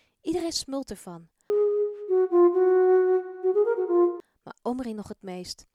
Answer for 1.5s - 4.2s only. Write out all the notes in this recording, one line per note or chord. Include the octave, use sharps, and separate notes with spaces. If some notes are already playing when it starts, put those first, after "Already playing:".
Already playing: G#4
F#4
F4
F#4
F#4
G#4
A#4
F#4
F4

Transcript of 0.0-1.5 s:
Iedereen smult ervan,